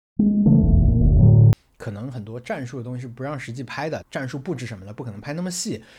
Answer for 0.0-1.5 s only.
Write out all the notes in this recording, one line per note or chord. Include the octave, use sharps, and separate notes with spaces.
G#3
C#3 E3 A3
F1 B1 E2
A#2
F#1 D2
A2 D3 F3 F#3